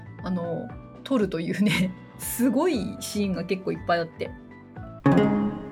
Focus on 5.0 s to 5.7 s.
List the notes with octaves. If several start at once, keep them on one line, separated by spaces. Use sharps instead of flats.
C#3
F2
G#3
G#2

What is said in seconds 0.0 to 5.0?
うあの撮るというね すごいシーンが結構いっぱいあって。